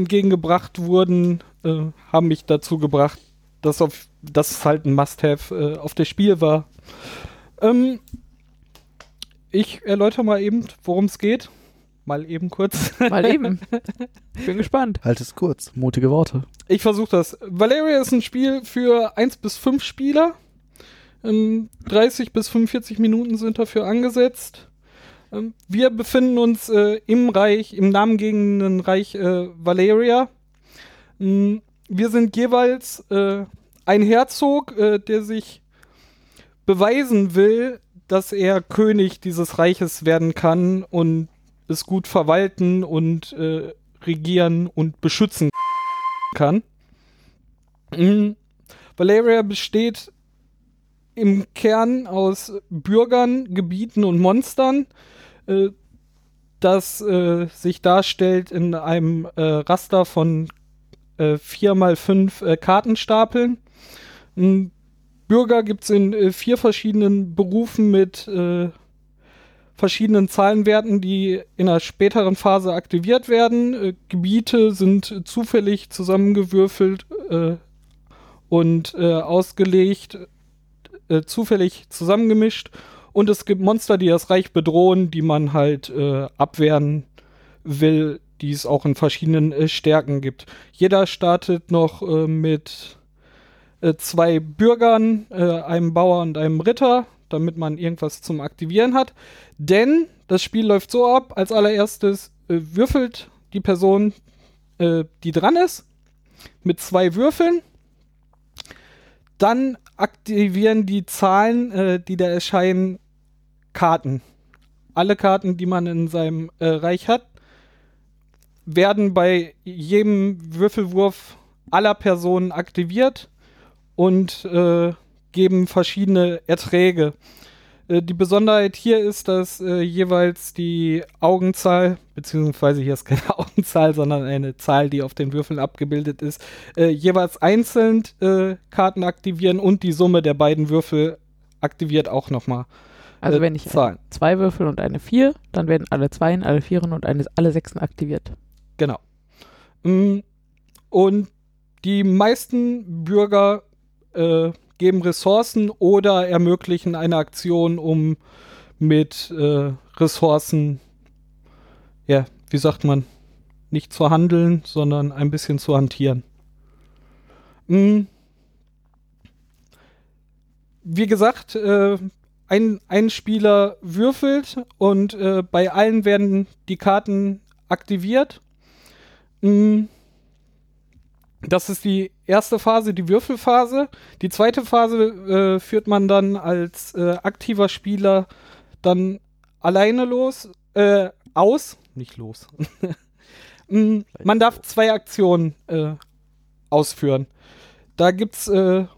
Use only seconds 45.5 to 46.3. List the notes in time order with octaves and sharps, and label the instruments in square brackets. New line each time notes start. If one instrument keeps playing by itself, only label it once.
[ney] C6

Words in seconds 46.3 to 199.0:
kann. Mhm. Valeria besteht im Kern aus Bürgern, Gebieten und Monstern, äh, das äh, sich darstellt in einem äh, Raster von äh, 4x5 äh, Kartenstapeln. Mhm. Bürger gibt es in äh, vier verschiedenen Berufen mit verschiedenen Zahlenwerten, die in einer späteren Phase aktiviert werden. Gebiete sind zufällig zusammengewürfelt und ausgelegt, zufällig zusammengemischt. Und es gibt Monster, die das Reich bedrohen, die man halt äh, abwehren will, die es auch in verschiedenen äh, Stärken gibt. Jeder startet noch äh, mit äh, zwei Bürgern, äh, einem Bauer und einem Ritter, damit man irgendwas zum Aktivieren hat. Denn das Spiel läuft so ab, als allererstes äh, würfelt die Person, die dran ist, mit zwei Würfeln. Dann aktivieren die Zahlen, äh, die da erscheinen, Karten. Alle Karten, die man in seinem äh, Reich hat, werden bei jedem Würfelwurf aller Personen aktiviert und äh, geben verschiedene Erträge. Äh, die Besonderheit hier ist, dass äh, jeweils die Augenzahl, beziehungsweise hier ist keine Augenzahl, sondern eine Zahl, die auf den Würfeln abgebildet ist, äh, jeweils einzeln äh, Karten aktivieren und die Summe der beiden Würfel aktiviert auch nochmal. Also Äh, wenn ich Zahlen. zwei Würfel und eine vier, dann werden alle Zweien, alle Vieren und eine, alle Sechsen aktiviert. Genau. Mm, Und die meisten Bürger äh, geben Ressourcen oder ermöglichen eine Aktion, um mit äh, Ressourcen, ja, wie sagt man, nicht zu handeln, sondern ein bisschen zu hantieren. Mm. Wie gesagt, äh, ein, ein Spieler würfelt und äh, bei allen werden die Karten aktiviert. Mm. Das ist die erste Phase, die Würfelphase. Die zweite Phase äh, führt man dann als äh, aktiver Spieler dann alleine los, äh, aus, nicht los. Mm, man darf zwei Aktionen äh, ausführen. Da gibt es äh,